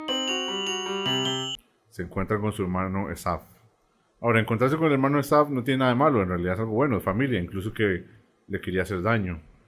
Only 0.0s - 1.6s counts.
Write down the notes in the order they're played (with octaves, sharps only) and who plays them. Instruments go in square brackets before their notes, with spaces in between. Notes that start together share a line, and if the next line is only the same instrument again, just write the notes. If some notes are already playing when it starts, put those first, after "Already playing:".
Already playing: [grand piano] D#4
[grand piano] C4 [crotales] F#7
[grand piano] F#4 [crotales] F7
[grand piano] G3
[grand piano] F#4 [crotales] F7
[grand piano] G3
[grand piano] C3 [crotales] F#7
[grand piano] C3 [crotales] G7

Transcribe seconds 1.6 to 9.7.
se encuentra con su hermano Esaf. Ahora, encontrarse con el hermano Esaf no tiene nada de malo, en realidad es algo bueno, es familia, incluso que le quería hacer daño.